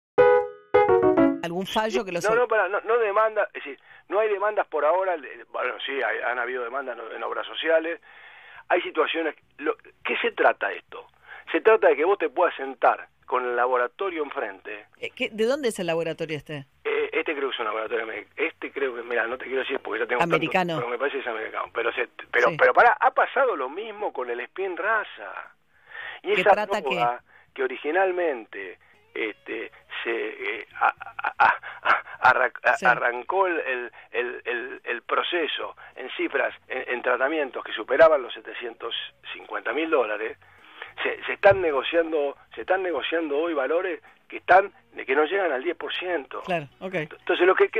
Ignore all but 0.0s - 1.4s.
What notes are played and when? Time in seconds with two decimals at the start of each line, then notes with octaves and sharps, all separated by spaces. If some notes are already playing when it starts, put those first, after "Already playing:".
0.18 G#4 B4
0.74 G#4 B4
0.88 F#4 A#4
1.03 D#4 F#4
1.17 C#4 E4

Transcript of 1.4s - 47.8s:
algún fallo que los... No, no, para, no, no demanda, es decir, no hay demandas por ahora, bueno, sí, han habido demandas en obras sociales, hay situaciones... Lo, ¿Qué se trata esto? Se trata de que vos te puedas sentar con el laboratorio enfrente. Eh, ¿De dónde es el laboratorio este? Este creo que es un laboratorio Este creo que, mira, no te quiero decir porque ya tengo americano. pero me parece que es americano. Pero, pero, pero para, ha pasado lo mismo con el spin raza. Y esa trata que originalmente este, se eh, arrancó el, el, el, proceso en cifras, en, en tratamientos que superaban los 750 mil dólares, se, se están negociando se están negociando hoy valores que están de que no llegan al 10%. Claro, Entonces, lo que,